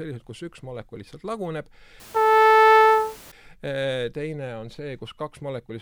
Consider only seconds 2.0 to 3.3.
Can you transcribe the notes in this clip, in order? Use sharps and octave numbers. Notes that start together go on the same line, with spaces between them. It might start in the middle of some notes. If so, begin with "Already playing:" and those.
A4